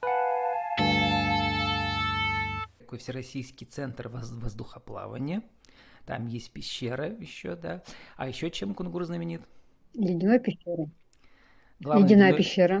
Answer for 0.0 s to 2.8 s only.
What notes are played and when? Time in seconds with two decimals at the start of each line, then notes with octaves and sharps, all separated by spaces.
0.03 B4 F5 F#5 G#5 A5
0.79 D2 G2 A4